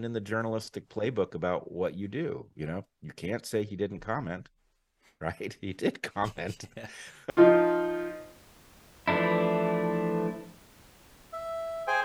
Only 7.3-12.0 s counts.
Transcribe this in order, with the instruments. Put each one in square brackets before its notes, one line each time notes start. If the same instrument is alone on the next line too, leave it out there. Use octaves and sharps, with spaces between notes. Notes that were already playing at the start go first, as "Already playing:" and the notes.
[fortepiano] F3 D#4 F4
[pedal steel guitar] E3 F3 A3 D4 E4
[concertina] E5
G#4 C5 G5 G#5